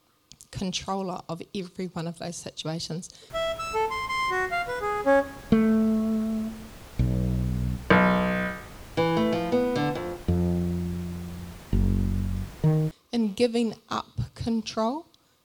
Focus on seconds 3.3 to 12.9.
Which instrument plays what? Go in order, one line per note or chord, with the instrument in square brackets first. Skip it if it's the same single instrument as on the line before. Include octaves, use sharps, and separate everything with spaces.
[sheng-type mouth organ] E5
E6
A4
C6
C6
F#4
F5
B4
G#4
C#4
[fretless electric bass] A3
B1
[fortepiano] B1
[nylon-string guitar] E3
A3
F3
B3
D3
F2
[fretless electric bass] F2
F#1
D#3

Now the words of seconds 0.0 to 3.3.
controller of every one of those situations.